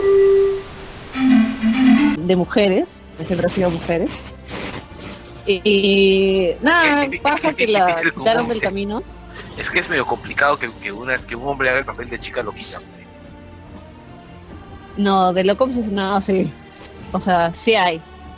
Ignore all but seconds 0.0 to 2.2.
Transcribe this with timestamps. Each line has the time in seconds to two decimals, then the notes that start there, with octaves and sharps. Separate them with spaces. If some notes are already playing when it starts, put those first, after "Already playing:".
Already playing: G4
1.14 C4
1.29 A3
1.61 A3
1.73 C4
1.85 A3
1.98 D4